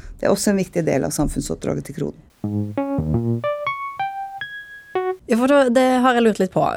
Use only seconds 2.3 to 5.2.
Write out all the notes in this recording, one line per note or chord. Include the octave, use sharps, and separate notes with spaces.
G#2
C#4
D#2
A#2
D5
C#6
G5
G#6
F#4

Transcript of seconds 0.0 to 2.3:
Det er også en viktig del av samfunnsoppdraget til Kronen.